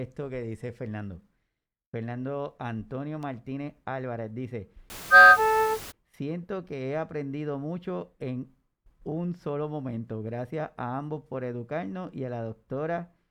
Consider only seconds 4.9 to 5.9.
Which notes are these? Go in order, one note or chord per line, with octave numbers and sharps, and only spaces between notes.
C#5 F#5 D#6 G6
A4